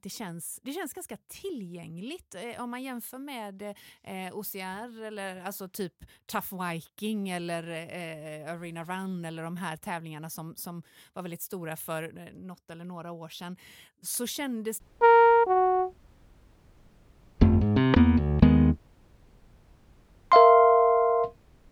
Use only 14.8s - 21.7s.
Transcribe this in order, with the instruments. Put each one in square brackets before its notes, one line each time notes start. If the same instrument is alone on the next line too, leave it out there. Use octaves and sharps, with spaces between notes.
[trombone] A#4
F#4
[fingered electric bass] G1 F2 A3
G#2
C3
E2 A#3 B3
D2
D#2 D#3 G#3 B3
[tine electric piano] A#4 E5 F5 C6